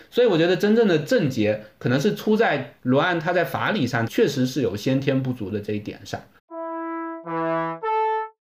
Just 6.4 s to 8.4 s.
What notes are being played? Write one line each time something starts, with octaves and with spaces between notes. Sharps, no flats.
E4
E3
A4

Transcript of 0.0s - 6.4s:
所以我觉得真正的症结可能是出在罗案他在法理上确实是有先天不足的这一点上。